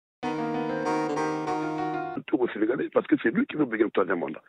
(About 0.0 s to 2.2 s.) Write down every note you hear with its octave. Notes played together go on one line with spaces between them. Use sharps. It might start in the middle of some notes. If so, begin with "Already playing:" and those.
D#3 B3
A#3
B3
C4
D#3 F#4
D3
D#3 G4
D#3 F#4
F4
F#4
F4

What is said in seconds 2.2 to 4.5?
au Sénégalais, parce que c'est lui qui veut briguer le troisième mandat.